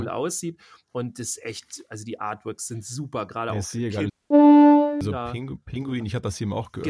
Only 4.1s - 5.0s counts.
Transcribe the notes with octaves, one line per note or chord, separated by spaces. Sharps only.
D4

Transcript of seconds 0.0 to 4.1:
cool aussieht. Und das ist echt, also die Artworks sind super, gerade auch Ich für sehe gerade